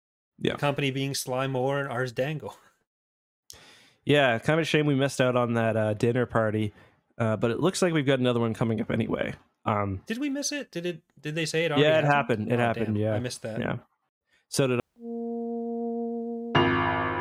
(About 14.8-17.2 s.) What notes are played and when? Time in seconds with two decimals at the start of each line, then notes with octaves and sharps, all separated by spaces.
14.99 A#3
16.55 G#1 F2 F7